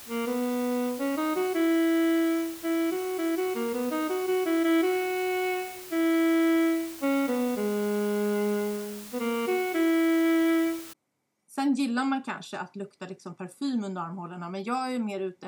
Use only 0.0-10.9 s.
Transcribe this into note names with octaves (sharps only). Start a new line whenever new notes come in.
A#3
B3
C#4
D#4
F#4
E4
E4
F#4
E4
F#4
A#3
B3
D#4
F#4
F#4
E4
E4
F#4
E4
C#4
B3
G#3
B3
A#3
F#4
E4